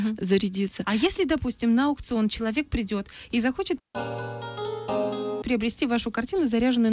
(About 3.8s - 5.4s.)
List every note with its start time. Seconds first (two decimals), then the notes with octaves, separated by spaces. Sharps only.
3.95 A#2 G3 A#3 C#4 B4
4.19 B4
4.42 A#4
4.57 G#4
4.65 A4
4.88 B2 G#3 C4 D#4 G4
5.12 G#4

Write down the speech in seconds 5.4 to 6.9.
приобрести вашу картину, заряженную